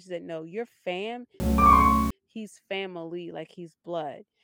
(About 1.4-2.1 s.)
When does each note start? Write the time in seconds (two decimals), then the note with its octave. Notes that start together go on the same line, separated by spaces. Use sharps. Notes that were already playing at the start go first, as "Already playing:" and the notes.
Already playing: C#2 B2 F#3 A3 C#4
1.58 D6
1.66 C#6
1.73 C6
1.80 C#6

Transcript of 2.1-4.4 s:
He's family, like he's blood.